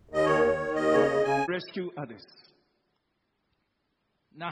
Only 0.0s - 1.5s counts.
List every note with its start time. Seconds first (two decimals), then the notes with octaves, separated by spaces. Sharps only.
0.09 D#2 D#5
0.26 D#3 C#5
0.42 D#3
0.58 D#3
0.75 D#2 D#5
0.92 C#3 C#5
1.00 D#5
1.08 C#3
1.24 C#3 G#5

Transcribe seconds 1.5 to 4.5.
rescue others? na